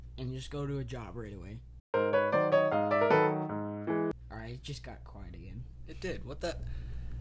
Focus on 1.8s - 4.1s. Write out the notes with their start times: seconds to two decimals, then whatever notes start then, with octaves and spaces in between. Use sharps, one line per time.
1.94 G#2 A#4 C5
2.13 B4 C#5
2.32 D#3 F#3 C5 D5
2.52 C#5 D#5
2.71 G#2 D#5 F5
2.91 D5 E5
3.01 A#4
3.10 D#3 F#3 A4 B4
3.49 G#2
3.87 E3 G#3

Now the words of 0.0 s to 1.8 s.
and just go to a job right away.